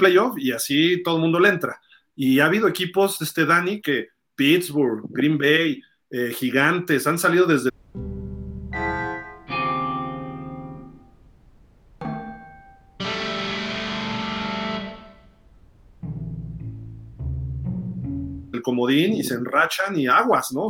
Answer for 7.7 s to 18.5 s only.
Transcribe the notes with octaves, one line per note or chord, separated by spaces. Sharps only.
D1 B2 G3
F3 E4 G#4 F#5 B6
D#2 C#3 F3 C4 G4 G#5
D#3 A3 G5
G3 A3
A#1 D3 E3
A1
D2 C3
A1 B2 F3 F#3
E1 C#3 C4 C#4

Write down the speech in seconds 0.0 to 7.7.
playoffs y así todo el mundo le entra. Y ha habido equipos, este Dani, que Pittsburgh, Green Bay, eh, Gigantes, han salido desde